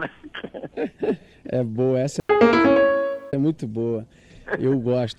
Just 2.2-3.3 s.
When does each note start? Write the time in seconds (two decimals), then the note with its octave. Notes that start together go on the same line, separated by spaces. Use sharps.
2.29 G#4
2.41 A#3
2.53 E4
2.64 C#4
2.76 C#5